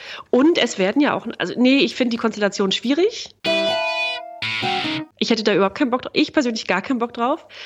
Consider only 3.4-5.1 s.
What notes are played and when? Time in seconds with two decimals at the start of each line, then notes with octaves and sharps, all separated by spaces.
3.46 G3 E4 B4 E5
3.68 F5 F#5 A5
4.43 A2
4.62 C#3 E3 G#3 F#4 G5
4.84 D#4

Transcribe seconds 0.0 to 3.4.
Und es werden ja auch, also nee, ich finde die Konstellation schwierig.